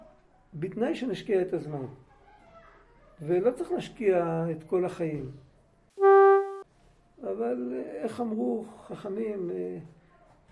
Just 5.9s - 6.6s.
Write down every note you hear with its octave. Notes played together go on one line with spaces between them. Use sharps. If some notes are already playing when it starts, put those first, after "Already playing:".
G4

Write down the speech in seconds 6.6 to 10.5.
אבל איך אמרו חכמים,